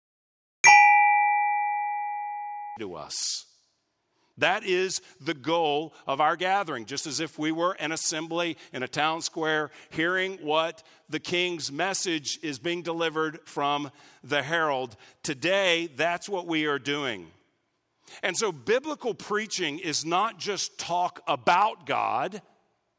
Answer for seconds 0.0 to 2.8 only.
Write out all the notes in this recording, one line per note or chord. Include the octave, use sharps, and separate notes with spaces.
G#5 A#5 B6 D7